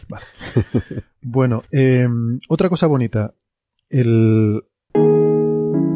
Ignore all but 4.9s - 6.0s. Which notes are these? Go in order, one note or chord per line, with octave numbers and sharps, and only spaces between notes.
D#3 A#3 D#4 G#4
D#3 F#3 C#4 E4